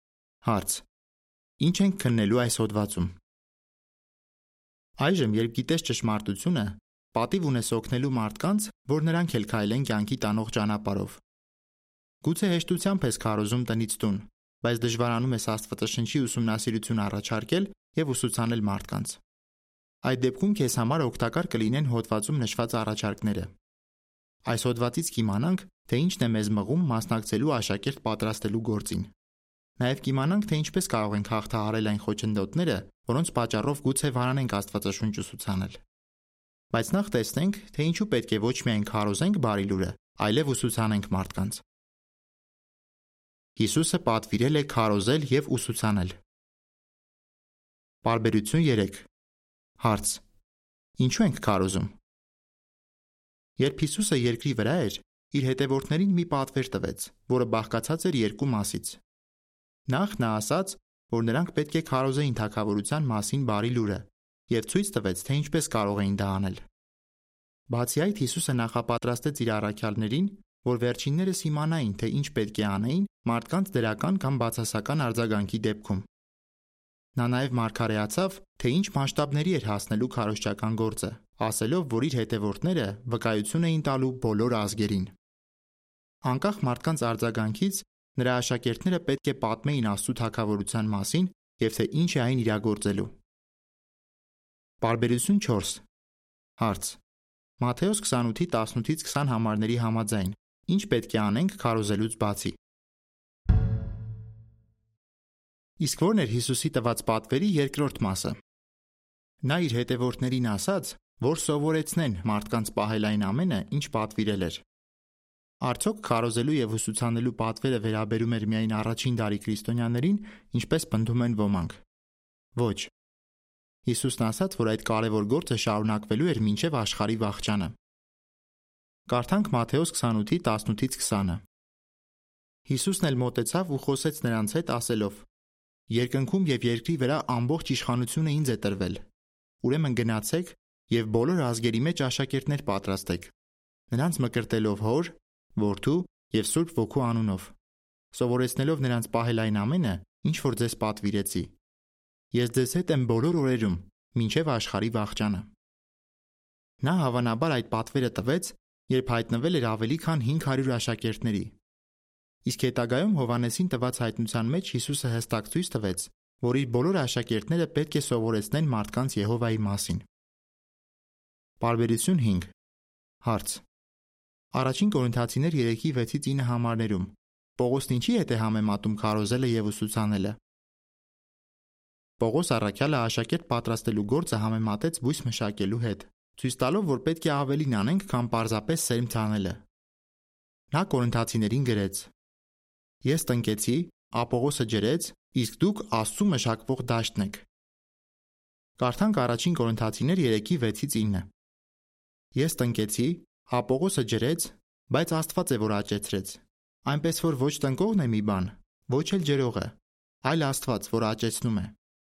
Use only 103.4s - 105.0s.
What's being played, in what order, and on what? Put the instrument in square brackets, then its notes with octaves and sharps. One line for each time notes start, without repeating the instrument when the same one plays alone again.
[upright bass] A2